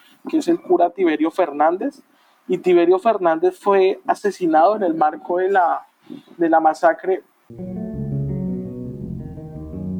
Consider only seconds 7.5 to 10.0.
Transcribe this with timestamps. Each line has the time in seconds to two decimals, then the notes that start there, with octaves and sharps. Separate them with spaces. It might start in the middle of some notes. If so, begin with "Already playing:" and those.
Already playing: A#2
7.59 F#3
7.76 A3
7.94 C#2
8.12 C#3
8.29 F#3
8.47 B2
8.65 B2
8.84 C#2
9.01 F1
9.20 D#3
9.37 D#3
9.55 D#2
9.73 F#2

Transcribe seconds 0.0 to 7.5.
que es el cura Tiberio Fernández. Y Tiberio Fernández fue asesinado en el marco de la, de la masacre